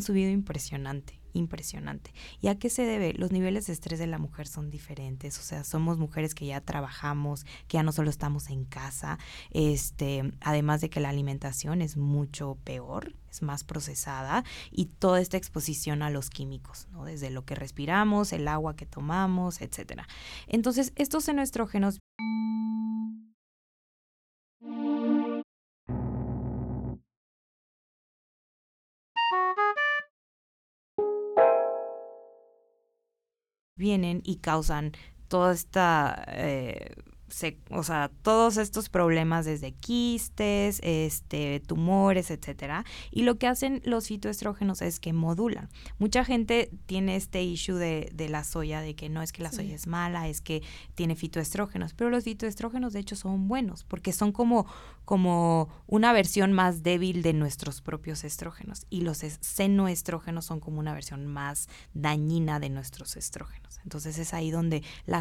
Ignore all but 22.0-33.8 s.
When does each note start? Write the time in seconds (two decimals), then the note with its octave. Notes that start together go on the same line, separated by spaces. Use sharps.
22.19 A3
24.60 A#3 D4
25.89 C2 G#2 B2
29.16 A#5
29.32 F#4
29.57 G#4
29.77 D5
30.98 G#4
31.37 A#4 C5 D#5 E5 G5 G#5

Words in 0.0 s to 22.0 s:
subido impresionante impresionante. ¿Y a qué se debe? Los niveles de estrés de la mujer son diferentes, o sea, somos mujeres que ya trabajamos, que ya no solo estamos en casa, este, además de que la alimentación es mucho peor, es más procesada y toda esta exposición a los químicos, ¿no? Desde lo que respiramos, el agua que tomamos, etcétera. Entonces, estos enoestrógenos